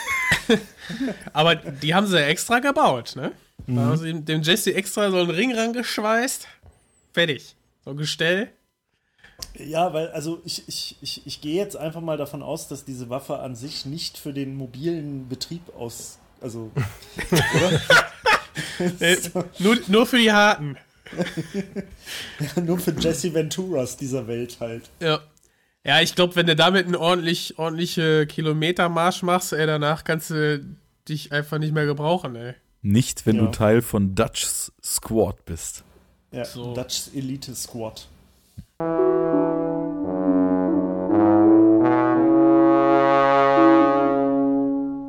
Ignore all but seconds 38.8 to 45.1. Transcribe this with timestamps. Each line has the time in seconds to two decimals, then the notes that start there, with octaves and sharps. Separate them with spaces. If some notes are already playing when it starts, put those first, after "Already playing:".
Already playing: E3
38.98 F#4
39.33 D4
40.04 F#2 D4
40.27 C#4
40.50 C#4
40.68 E4
40.74 F#2 D4
41.09 G#2 E4
41.45 A2
41.80 B2
42.16 C#3
43.57 E4
43.81 D4
44.05 C#4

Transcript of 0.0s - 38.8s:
Aber die haben sie ja extra gebaut, ne? Da haben sie dem- Jesse extra so einen Ring rangeschweißt. Fertig. So ein Gestell. Ja, weil, also ich, ich, ich, ich gehe jetzt einfach mal davon aus, dass diese Waffe an sich nicht für den mobilen Betrieb aus. Also. Äh, nur, nur für die Harten. nur für Jesse Venturas dieser Welt halt. Ja. Ja, ich glaube, wenn du damit einen ordentlich, ordentliche Kilometermarsch machst, ey, danach kannst du dich einfach nicht mehr gebrauchen, ey. Nicht, wenn Ja. du Teil von Dutch's Squad bist. Ja, So. Dutch Elite Squad.